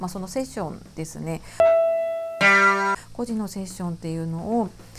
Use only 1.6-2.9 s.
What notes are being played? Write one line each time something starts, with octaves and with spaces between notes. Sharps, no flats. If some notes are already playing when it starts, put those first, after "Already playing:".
Already playing: E5
G3